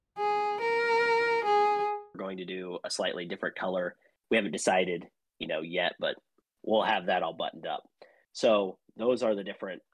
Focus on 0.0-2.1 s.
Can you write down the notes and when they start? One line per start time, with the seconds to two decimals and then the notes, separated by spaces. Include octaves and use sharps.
0.18 G#4
0.61 A#4
1.45 G#4